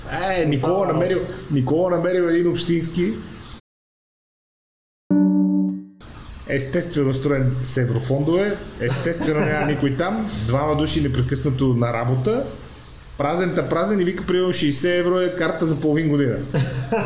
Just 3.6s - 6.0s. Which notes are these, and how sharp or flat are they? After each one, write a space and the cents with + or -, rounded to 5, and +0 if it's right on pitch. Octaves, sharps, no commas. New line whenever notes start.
F#3 +35 D4 +0